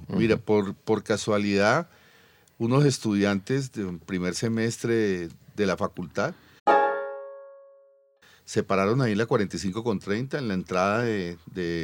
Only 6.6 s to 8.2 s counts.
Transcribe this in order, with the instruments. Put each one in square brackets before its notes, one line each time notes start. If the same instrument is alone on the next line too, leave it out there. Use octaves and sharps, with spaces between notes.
[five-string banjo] G#4 A#4 C#5 F5 A5